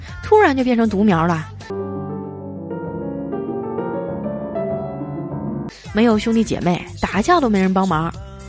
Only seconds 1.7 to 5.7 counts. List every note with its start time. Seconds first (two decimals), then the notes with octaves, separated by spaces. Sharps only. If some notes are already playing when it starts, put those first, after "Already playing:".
Already playing: G2 G3 G4
1.79 C#4
1.94 D3
2.09 G3 A4
2.25 G2
2.40 C#4
2.56 E3
2.70 F3 A#4
2.86 C#2
3.01 C#4
3.16 C#3
3.32 A#3 G4
3.47 A#2 G4
3.63 C#4 A4
3.78 F3 A#4
3.93 F3 C#5
4.08 C#2
4.24 A3 D5
4.39 C#3
4.55 G3 E5
4.70 D2
4.85 C#4
5.00 D3
5.16 F3
5.31 C#2
5.47 A#3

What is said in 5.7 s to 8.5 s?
没有兄弟姐妹，打架都没人帮忙。